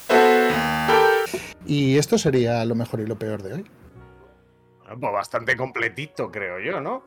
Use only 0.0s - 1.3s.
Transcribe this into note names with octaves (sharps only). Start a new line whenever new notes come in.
B3 F#4 A4 B4 C5 E5
D#2
G4 A4 A#4 G5 B5 G6